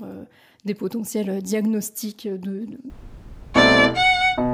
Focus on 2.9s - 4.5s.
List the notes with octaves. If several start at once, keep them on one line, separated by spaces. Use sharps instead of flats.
C2 B2 A3 C4 E4 D5
F#5
B2